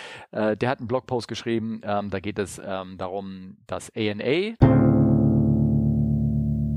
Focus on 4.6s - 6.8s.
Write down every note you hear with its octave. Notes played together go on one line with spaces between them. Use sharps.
D2 A2 C#3 C4